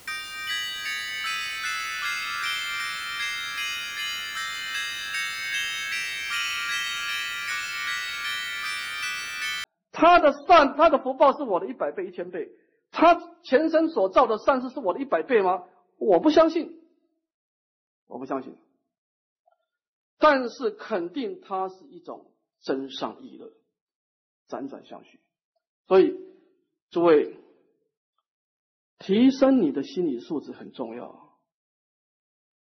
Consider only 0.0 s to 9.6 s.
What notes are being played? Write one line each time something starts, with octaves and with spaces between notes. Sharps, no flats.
D#6 G6 A#6 D7
G#6 B6 D7 F#7
A6 C#7 F7
E6 G6 B6 D#7
F#6 A6 C7 E7
D6 F6 G#6 C7
G6 A#6 D7 G7
G6 A#6 D7
G#6 C7 E7
G#6 C7 D#7 F#7
A6 C7 D#7 F#7
E6 G6 A#6
E6 G#6 C7 E7
G6 A#6 C#7 F7
G#6 C7 E7 G7
G#6 B6 D7 F7
D6 F6 A#6 D#7 F#7
G#6 B6 E7 G7
A6 D7 G7
D6 F#6 A#6 C#7
F6 G#6 B6
A6 D7 G7
D#6 G6 B6 D7
F#6 B6 E7
A6 C#7 E7 G7